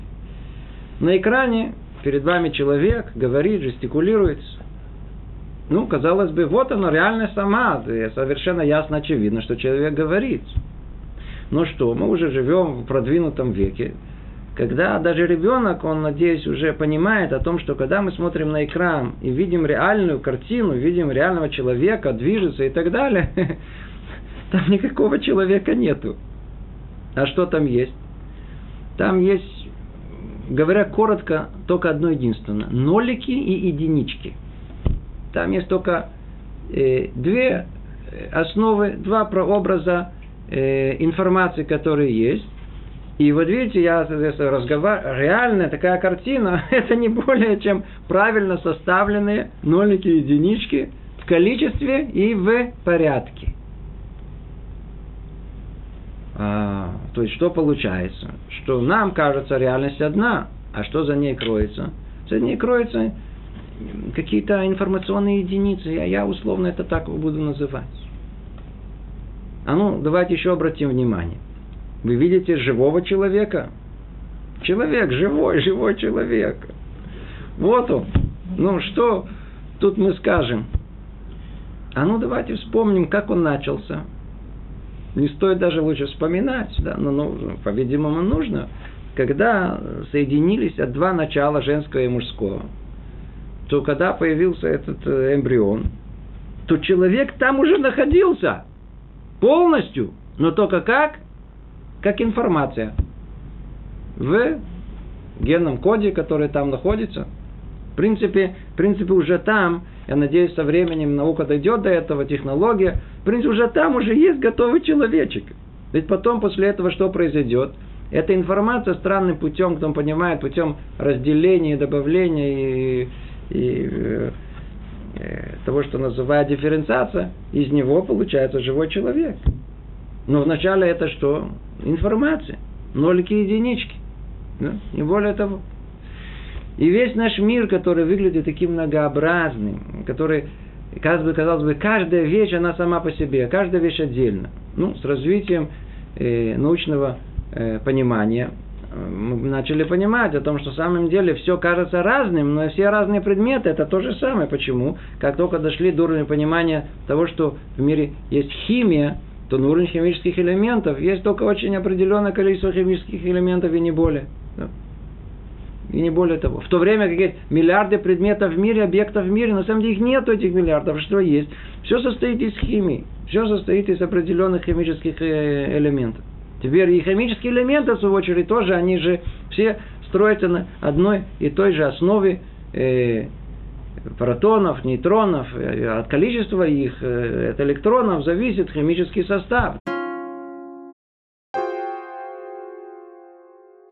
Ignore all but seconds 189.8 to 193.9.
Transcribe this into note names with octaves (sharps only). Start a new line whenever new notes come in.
C#4 F4
F4 F#4 G#4 C5 G5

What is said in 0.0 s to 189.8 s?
На экране перед вами человек говорит, жестикулирует. Ну, казалось бы, вот она реальность сама. Совершенно ясно, очевидно, что человек говорит. Но что, мы уже живем в продвинутом веке, когда даже ребенок, он, надеюсь, уже понимает о том, что когда мы смотрим на экран и видим реальную картину, видим реального человека, движется и так далее, там никакого человека нету. А что там есть? Там есть, говоря коротко, только одно единственное. Нолики и единички. Там есть только э, две э, основы, два прообраза э, информации, которые есть. И вот видите, я разговариваю, реальная такая картина, это не более чем правильно составленные нолики и единички в количестве и в порядке. А, то есть, что получается? Что нам кажется реальность одна, а что за ней кроется? За ней кроются какие-то информационные единицы, а я условно это так буду называть. А ну, давайте еще обратим внимание. Вы видите живого человека? Человек, живой, живой человек. Вот он. Ну, что тут мы скажем? А ну, давайте вспомним, как он начался. Не стоит даже лучше вспоминать, да, но, ну, по-видимому, нужно. Когда соединились два начала, женского и мужского, то когда появился этот э, эмбрион, то человек там уже находился полностью, но только как? Как информация в генном коде, который там находится. В принципе, в принципе уже там я надеюсь, со временем наука дойдет до этого, технология. В принципе, уже там уже есть готовый человечек. Ведь потом, после этого, что произойдет? Эта информация странным путем, кто понимает, путем разделения, добавления и, и э, того, что называют дифференциация, из него получается живой человек. Но вначале это что? Информация. Нолики и единички. Да? Не более того. И весь наш мир, который выглядит таким многообразным, который, казалось бы, каждая вещь, она сама по себе, каждая вещь отдельно. Ну, с развитием э, научного э, понимания э, мы начали понимать о том, что в самом деле все кажется разным, но все разные предметы это то же самое. Почему? Как только дошли до уровня понимания того, что в мире есть химия, то на уровне химических элементов есть только очень определенное количество химических элементов и не более и не более того. В то время как миллиарды предметов в мире, объектов в мире, на самом деле их нет этих миллиардов, что есть. Все состоит из химии, все состоит из определенных химических э, элементов. Теперь и химические элементы, в свою очередь, тоже, они же все строятся на одной и той же основе э, протонов, нейтронов, э, от количества их, э, от электронов зависит химический состав.